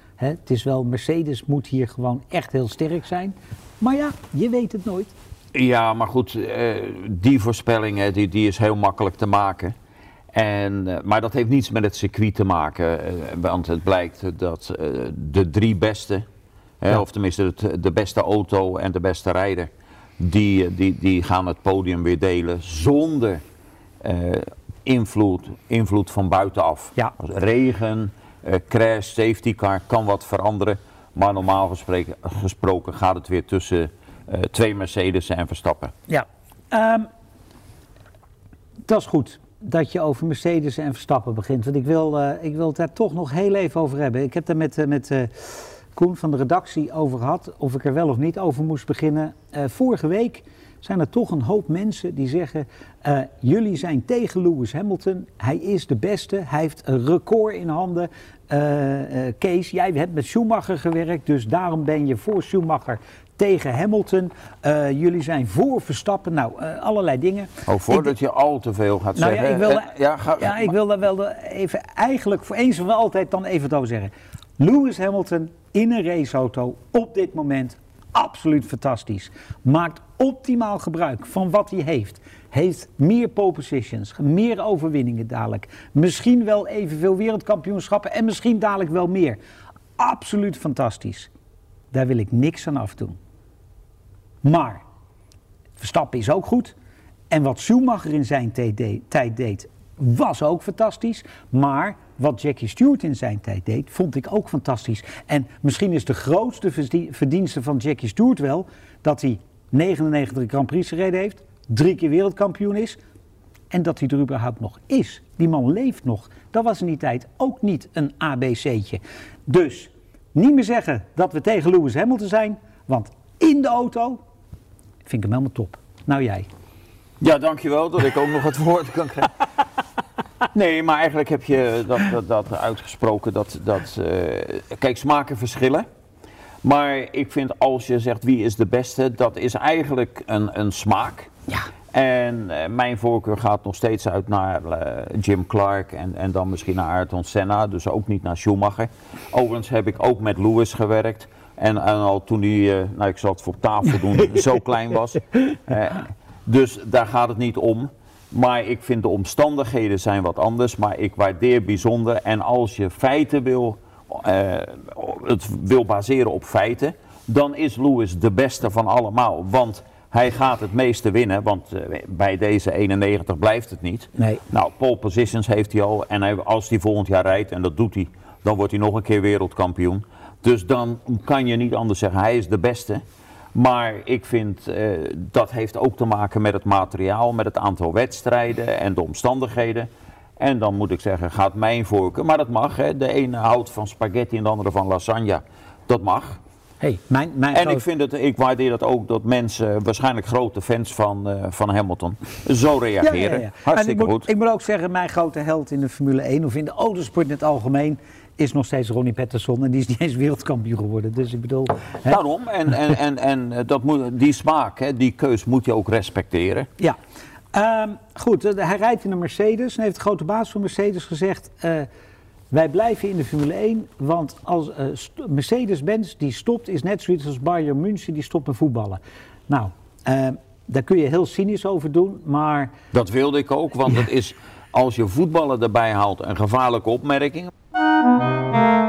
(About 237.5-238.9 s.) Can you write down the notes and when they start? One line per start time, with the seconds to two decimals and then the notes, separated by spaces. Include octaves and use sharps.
237.75 D#4 F#5
238.03 B3
238.20 C3 D#4
238.53 A3 A#3